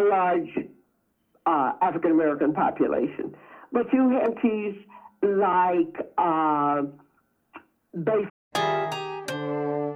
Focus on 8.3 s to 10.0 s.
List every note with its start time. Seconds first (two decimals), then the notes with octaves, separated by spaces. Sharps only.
8.55 D#3 G3 F4 G#4 E5
8.92 G4 G#5 A#5
9.28 D3 D4 C5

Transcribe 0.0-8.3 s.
large uh, African American population. But you have counties like uh, Bay